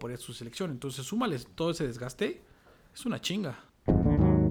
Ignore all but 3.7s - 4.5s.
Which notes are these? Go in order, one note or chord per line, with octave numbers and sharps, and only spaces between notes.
G1 F2 G#2
A1 D#2 D3
D#2 G#2 D#3 F#3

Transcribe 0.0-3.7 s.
por su selección. Entonces, súmales todo ese desgaste, es una chinga.